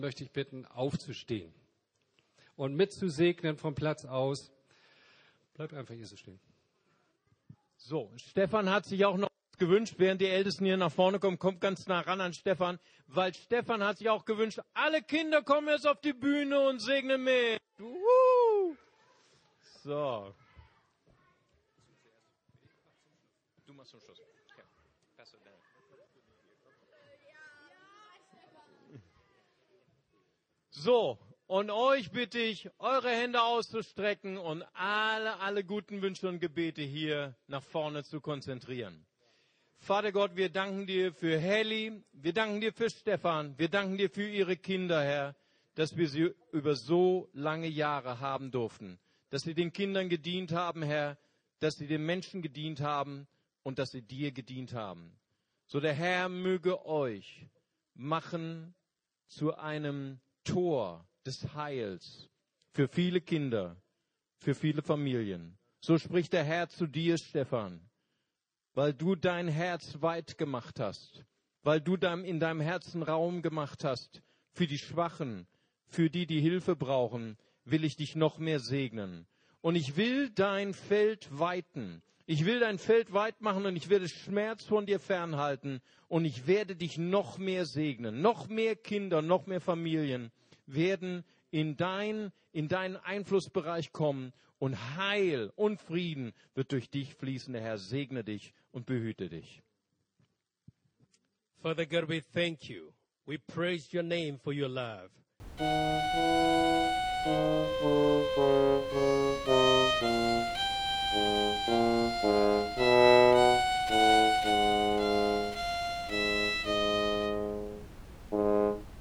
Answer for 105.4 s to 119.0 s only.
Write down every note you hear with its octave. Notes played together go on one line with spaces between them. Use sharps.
D#3 F#5
E3
D#3 C5
D3
C#3
C#3 C#5
C3 D#5
A#2 F5
G5
G#2
A#2 F5
G#2
B2 E5
F#5
A2 F#5
G#2 F#5
F5
F5
G#2 E5
G#2 D#5
G#2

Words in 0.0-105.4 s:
möchte ich bitten, aufzustehen und mitzusegnen vom Platz aus. Bleib einfach hier so stehen. So, Stefan hat sich auch noch gewünscht, während die Ältesten hier nach vorne kommen, kommt ganz nah ran an Stefan, weil Stefan hat sich auch gewünscht, alle Kinder kommen jetzt auf die Bühne und segnen mit. Uhu. So. Machst zum Schluss. Okay. So, und euch bitte ich, eure Hände auszustrecken und alle, alle guten Wünsche und Gebete hier nach vorne zu konzentrieren. Vater Gott, wir danken dir für Helly, wir danken dir für Stefan, wir danken dir für ihre Kinder, Herr, dass wir sie über so lange Jahre haben durften, dass sie den Kindern gedient haben, Herr, dass sie den Menschen gedient haben und dass sie dir gedient haben. So der Herr möge euch machen zu einem Tor des Heils für viele Kinder, für viele Familien. So spricht der Herr zu dir, Stefan weil du dein Herz weit gemacht hast, weil du in deinem Herzen Raum gemacht hast für die Schwachen, für die, die Hilfe brauchen, will ich dich noch mehr segnen. Und ich will dein Feld weiten. Ich will dein Feld weit machen und ich werde Schmerz von dir fernhalten und ich werde dich noch mehr segnen. Noch mehr Kinder, noch mehr Familien werden in dein, in deinen Einflussbereich kommen und Heil und Frieden wird durch dich fließen. Der Herr segne dich und behüte dich. Father God, we thank you. We praise your name for your love.